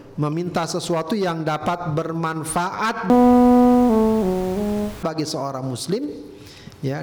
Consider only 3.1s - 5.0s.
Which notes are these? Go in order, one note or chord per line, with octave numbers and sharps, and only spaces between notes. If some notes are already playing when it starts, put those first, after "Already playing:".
Already playing: B3
A3
F#3
G#3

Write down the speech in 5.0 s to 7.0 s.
bagi seorang muslim ya